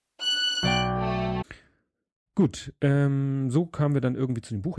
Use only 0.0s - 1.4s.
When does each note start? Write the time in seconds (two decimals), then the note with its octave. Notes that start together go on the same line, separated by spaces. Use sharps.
0.21 F#6
0.63 B1 D5 G5
0.97 A3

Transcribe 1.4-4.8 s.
Gut, ähm, so kamen wir dann irgendwie zu dem Buch.